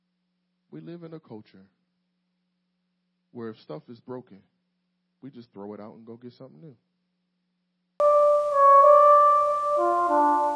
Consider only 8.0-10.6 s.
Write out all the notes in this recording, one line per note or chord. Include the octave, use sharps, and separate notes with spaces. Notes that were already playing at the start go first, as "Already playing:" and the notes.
Already playing: D5
C#5
D5
D5
F4
D4